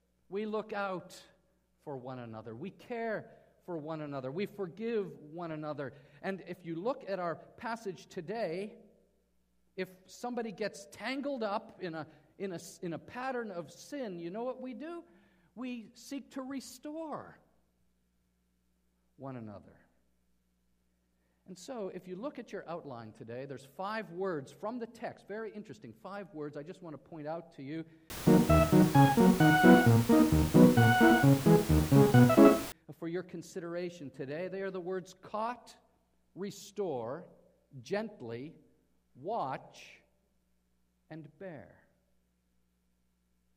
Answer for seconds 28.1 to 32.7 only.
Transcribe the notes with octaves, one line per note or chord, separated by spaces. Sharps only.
D#3 F#3 A#3
D#2 E5
D#3 F#3
C#3 G#5
F#3 A#3
D#3 F#5
F#3 B3 E4
A#2
A#3 D#4
D#2
D#3 F#3 B3
A#2 F#5
A#3 E4
C#3
E3 G#3
D#2
C#3 G#3
B2 F#5
E5
G#3 C#4 E4
E5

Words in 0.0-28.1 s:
we look out for one another, we care for one another, we forgive one another. And if you look at our passage today, if somebody gets tangled up in a, in, a, in a pattern of sin, you know what we do? we seek to restore one another. And so, if you look at your outline today, there's five words from the text, very interesting, five words I just want to point out to you